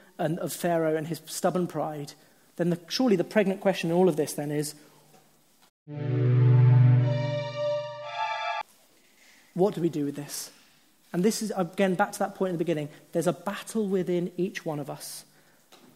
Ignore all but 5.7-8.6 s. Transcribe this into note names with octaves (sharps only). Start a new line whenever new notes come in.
B2 D3
D5 A#5
E5 F5 G#5 A5 D6